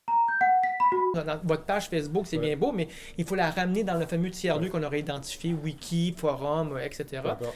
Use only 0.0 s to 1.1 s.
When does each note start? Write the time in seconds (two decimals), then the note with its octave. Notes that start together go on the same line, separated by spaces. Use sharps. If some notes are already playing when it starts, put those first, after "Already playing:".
0.08 A#5
0.28 G6
0.41 F#5
0.63 B6
0.80 B5
0.92 F#4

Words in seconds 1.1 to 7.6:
Dans votre page Facebook, c'est bien beau, mais il faut la ramener dans le fameux tiers-lieu qu'on aurait identifié, wiki, forum, etc.